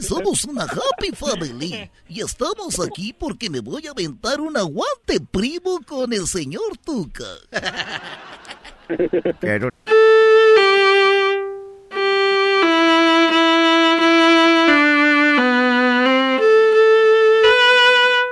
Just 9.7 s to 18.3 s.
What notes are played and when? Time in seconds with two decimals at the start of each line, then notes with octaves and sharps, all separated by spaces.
9.88 A4
10.56 G4
11.94 G4
12.63 E4
13.31 E4
14.00 E4
14.68 D4
15.37 B3
16.06 C4
16.40 A4
16.75 A4
17.43 B4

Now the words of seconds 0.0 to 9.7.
Somos una happy family. Y estamos aquí porque me voy a aventar un aguante primo con el señor Tuca. Quiero